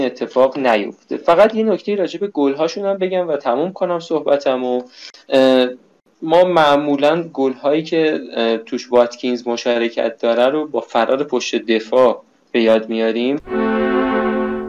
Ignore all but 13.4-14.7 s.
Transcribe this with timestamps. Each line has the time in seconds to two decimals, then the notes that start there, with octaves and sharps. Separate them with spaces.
13.50 A3 C4 F#4